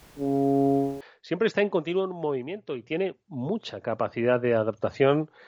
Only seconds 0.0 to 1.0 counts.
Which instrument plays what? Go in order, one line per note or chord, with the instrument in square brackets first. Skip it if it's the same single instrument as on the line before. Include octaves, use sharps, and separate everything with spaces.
[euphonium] C#3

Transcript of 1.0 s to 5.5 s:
Siempre está en continuo movimiento y tiene mucha capacidad de adaptación